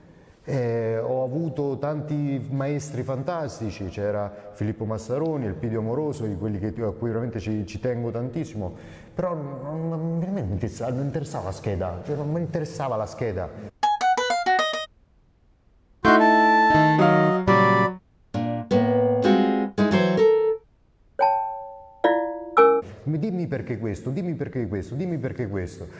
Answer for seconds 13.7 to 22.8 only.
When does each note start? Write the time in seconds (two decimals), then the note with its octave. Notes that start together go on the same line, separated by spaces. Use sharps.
13.83 G#5
14.01 F#5
14.17 B4
14.30 F5
14.46 F#4
14.59 D#5
14.73 D#5
16.05 A3 D#4 E4 F#4 C6 G6
16.20 A5
16.70 D#3 D#4
16.99 F#3 D#5 F5
17.48 A#2 C#3 F#3 G3 D5 B5
18.34 A#2 D4
18.71 A2 A#3 B3
19.23 G3 G#3 C4 F4 F#4
19.78 G#3 D#4 E4
19.91 E3 F#3 C5
20.17 A4 A#4
21.19 C#5 G5 A5
22.04 E4 F4 D5 F5
22.57 C#4 A#4 G#5 D6 E6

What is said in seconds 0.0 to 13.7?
Eh, ho avuto tanti maestri fantastici, c'era Filippo Massaroni, Elpidio Amoroso, di quelli che, a cui veramente ci, ci tengo tantissimo, però non, non, mi interessava, non interessava la scheda, cioè non mi interessava la scheda,